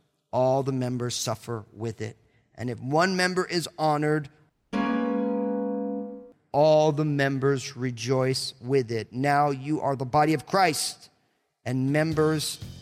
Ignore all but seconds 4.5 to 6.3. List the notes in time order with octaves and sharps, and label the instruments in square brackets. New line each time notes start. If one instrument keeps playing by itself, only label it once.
[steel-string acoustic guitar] G#3 A#3 C#4 B4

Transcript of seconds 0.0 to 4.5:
all the members suffer with it. And if one member is honored,